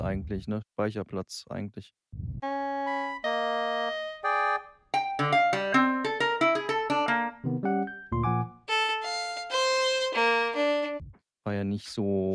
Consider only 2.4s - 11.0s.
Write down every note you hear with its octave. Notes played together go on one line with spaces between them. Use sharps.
C#4
B5
A#3 D#5
G#4 D5 G5
G5
D3
F5
G3
C4
A4
A#4
E4
G#4
A4
D4
A#3
C3 D#3 B3
G3 C#4 G4 F#5
G6
D2 A#2 C6
A#2 F3 F#5 G#5 D6
A4
F5
C5 C6
A#3
D4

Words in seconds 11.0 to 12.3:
War ja nicht so.